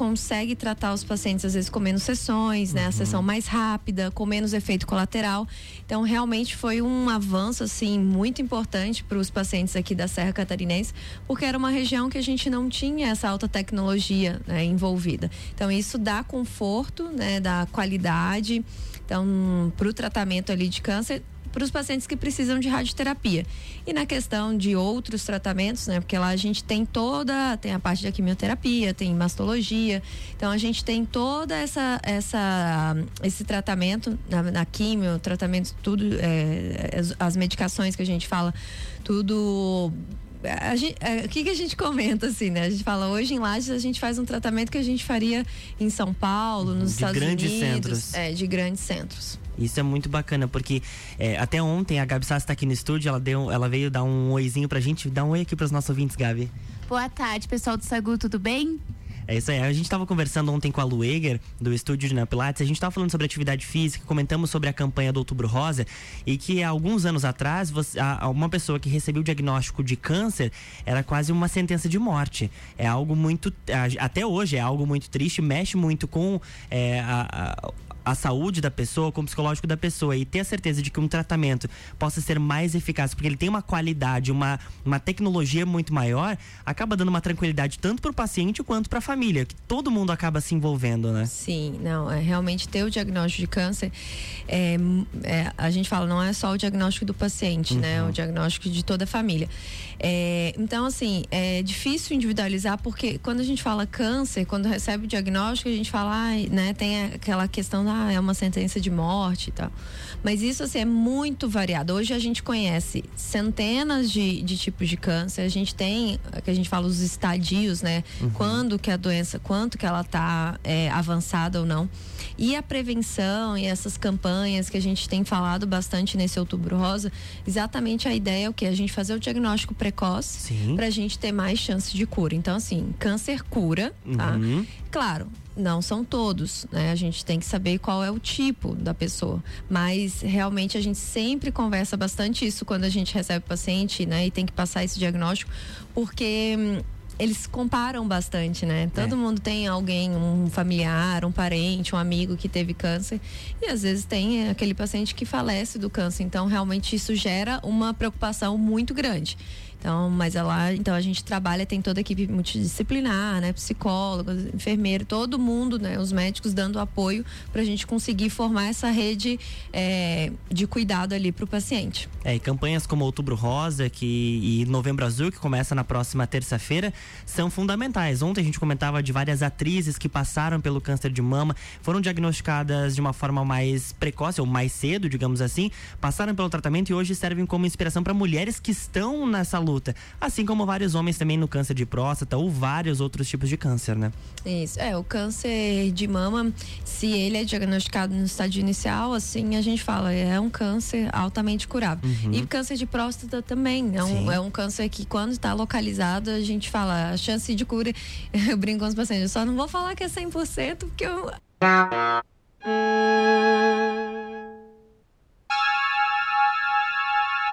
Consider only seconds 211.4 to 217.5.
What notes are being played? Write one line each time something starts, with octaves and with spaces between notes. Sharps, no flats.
F#3
A#2
A3 G#5
G#5 C#6 E6 F6 A6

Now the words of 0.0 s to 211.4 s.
consegue tratar os pacientes, às vezes, com menos sessões, né? A sessão mais rápida, com menos efeito colateral. Então, realmente foi um avanço, assim, muito importante para os pacientes aqui da Serra Catarinense, porque era uma região que a gente não tinha essa alta tecnologia né, envolvida. Então, isso dá conforto, né? Dá qualidade. Então, para o tratamento ali de câncer, para os pacientes que precisam de radioterapia. E na questão de outros tratamentos, né? Porque lá a gente tem toda, tem a parte da quimioterapia, tem mastologia. Então a gente tem toda essa essa esse tratamento na, na quimio, tratamento tudo é, as, as medicações que a gente fala, tudo gente, é, o que, que a gente comenta assim, né? A gente fala hoje em Lages a gente faz um tratamento que a gente faria em São Paulo, nos de Estados grandes Unidos, centros. é, de grandes centros. Isso é muito bacana, porque é, até ontem a Gabi Sassi tá aqui no estúdio, ela, deu, ela veio dar um oizinho pra gente. Dá um oi aqui pros nossos ouvintes, Gabi. Boa tarde, pessoal do Sagu, tudo bem? É isso aí. A gente estava conversando ontem com a Lueger, do estúdio de Pilates, a gente estava falando sobre atividade física, comentamos sobre a campanha do Outubro Rosa e que há alguns anos atrás, você, uma pessoa que recebeu o diagnóstico de câncer era quase uma sentença de morte. É algo muito. Até hoje é algo muito triste, mexe muito com é, a a saúde da pessoa, com o psicológico da pessoa e ter a certeza de que um tratamento possa ser mais eficaz, porque ele tem uma qualidade, uma, uma tecnologia muito maior, acaba dando uma tranquilidade tanto para o paciente quanto para a família, que todo mundo acaba se envolvendo, né? Sim, não, é realmente ter o diagnóstico de câncer, é, é a gente fala, não é só o diagnóstico do paciente, né? uhum. né? O diagnóstico de toda a família. É, então, assim, é difícil individualizar porque quando a gente fala câncer, quando recebe o diagnóstico, a gente fala, ah, né, tem aquela questão da ah, é uma sentença de morte e tal. Mas isso assim, é muito variado. Hoje a gente conhece centenas de, de tipos de câncer, a gente tem, que a gente fala os estadios, né? Uhum. Quando que a doença, quanto que ela tá é, avançada ou não. E a prevenção e essas campanhas que a gente tem falado bastante nesse outubro rosa, exatamente a ideia é o que? A gente fazer o diagnóstico precoce para a gente ter mais chance de cura. Então, assim, câncer cura, tá? Uhum. Claro, não são todos, né? A gente tem que saber qual é o tipo da pessoa. Mas realmente a gente sempre conversa bastante isso quando a gente recebe o paciente, né? E tem que passar esse diagnóstico, porque hum, eles comparam bastante, né? Todo é. mundo tem alguém, um familiar, um parente, um amigo que teve câncer e às vezes tem aquele paciente que falece do câncer. Então, realmente isso gera uma preocupação muito grande. Então, mas lá, então a gente trabalha, tem toda a equipe multidisciplinar, né? Psicólogos, enfermeiro, todo mundo, né? Os médicos dando apoio para a gente conseguir formar essa rede é, de cuidado ali para o paciente. É, e campanhas como Outubro Rosa que, e Novembro Azul, que começa na próxima terça-feira, são fundamentais. Ontem a gente comentava de várias atrizes que passaram pelo câncer de mama, foram diagnosticadas de uma forma mais precoce ou mais cedo, digamos assim, passaram pelo tratamento e hoje servem como inspiração para mulheres que estão nessa luta luta. Assim como vários homens também no câncer de próstata ou vários outros tipos de câncer, né? Isso. É, o câncer de mama, se ele é diagnosticado no estágio inicial, assim, a gente fala, é um câncer altamente curável. Uhum. E câncer de próstata também. É um, é um câncer que, quando está localizado, a gente fala, a chance de cura, eu brinco com os pacientes, eu só não vou falar que é 100%, porque eu,